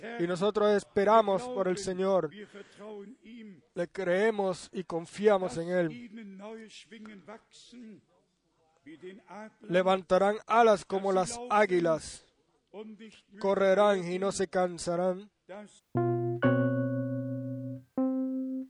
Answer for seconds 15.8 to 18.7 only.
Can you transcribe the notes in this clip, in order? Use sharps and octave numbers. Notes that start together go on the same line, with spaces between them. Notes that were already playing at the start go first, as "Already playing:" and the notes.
B2 F4
B2 C4 C#5 F#6
C4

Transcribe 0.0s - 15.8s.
Y nosotros esperamos por el Señor, le creemos y confiamos en Él. Levantarán alas como las águilas, correrán y no se cansarán,